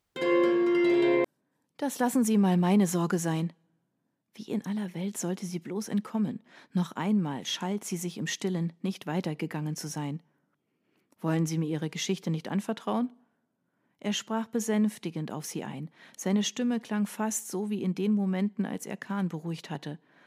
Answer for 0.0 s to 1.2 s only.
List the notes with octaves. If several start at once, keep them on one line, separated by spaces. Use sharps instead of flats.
C5
F4 C#5
A#3
F4
F5
E5
C#3 C#5
C5